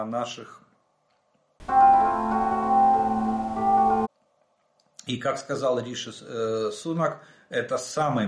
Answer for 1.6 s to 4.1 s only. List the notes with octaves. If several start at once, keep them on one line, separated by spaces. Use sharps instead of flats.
C4 F#4
F4
E4
A3 F4
A2 F#4
F4
F#4
C4
A2
A2
A2 G4
F#4
A2 F4